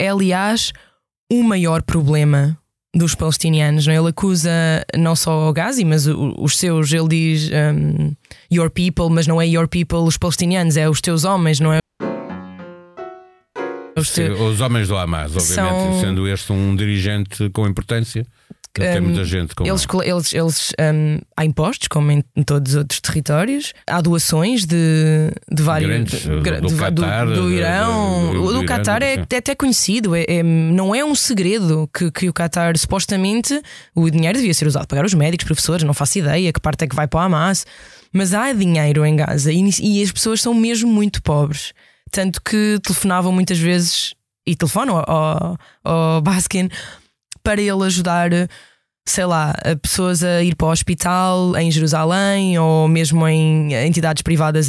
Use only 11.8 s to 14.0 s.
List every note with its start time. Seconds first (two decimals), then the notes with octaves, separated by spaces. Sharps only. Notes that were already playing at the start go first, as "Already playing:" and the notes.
12.00 D3 F3 F#3 A3 B3 C4
12.29 F#2
12.59 F3
12.97 F#4 E5
13.56 C#4 F4 F#4 G#4 A#4 B4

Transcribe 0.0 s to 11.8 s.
É, aliás, o maior problema dos palestinianos. Não? É? Ele acusa não só o Gazi, mas os seus, ele diz um, your people, mas não é your people os palestinianos, é os teus homens, não é